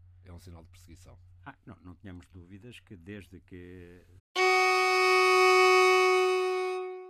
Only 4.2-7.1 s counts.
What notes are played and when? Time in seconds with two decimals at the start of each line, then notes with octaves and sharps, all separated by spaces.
4.36 F#4 D#6